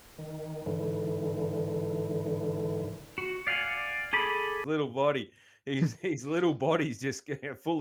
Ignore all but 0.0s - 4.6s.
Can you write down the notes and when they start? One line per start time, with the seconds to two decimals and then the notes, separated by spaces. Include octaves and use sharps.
0.18 D#3
0.66 G#2 D3 E3
3.18 F#4
3.47 D5 F5 F#5 G#5
4.13 G#4 A4 B5 D6